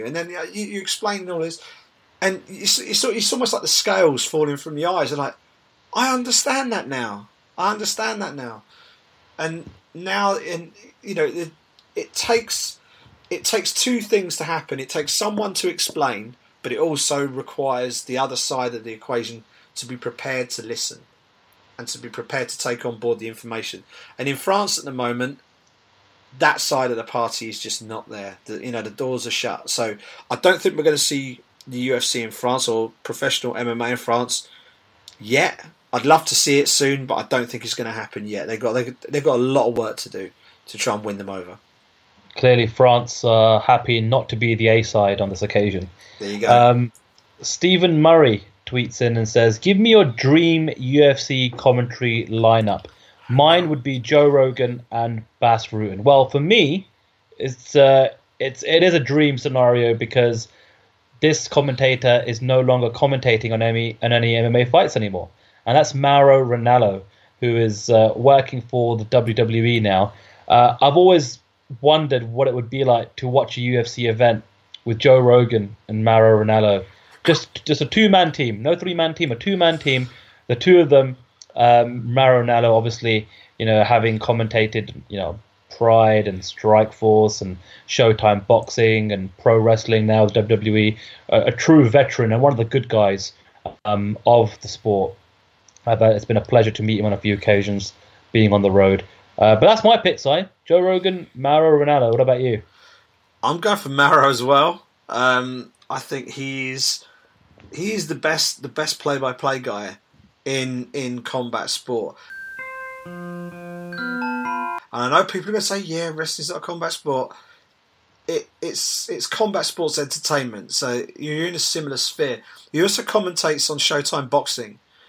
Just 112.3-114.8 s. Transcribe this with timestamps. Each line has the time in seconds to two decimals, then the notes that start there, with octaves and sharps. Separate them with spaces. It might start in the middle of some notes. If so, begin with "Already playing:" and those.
Already playing: G6
112.59 C5
113.06 F3
113.52 F3
113.92 G6
113.98 B3 F6
114.22 A5
114.45 F4 B5